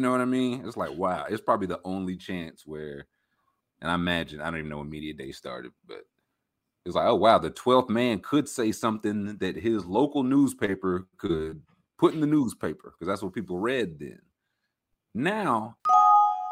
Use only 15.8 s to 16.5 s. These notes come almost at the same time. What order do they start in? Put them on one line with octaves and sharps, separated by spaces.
D#6 F#5 G#5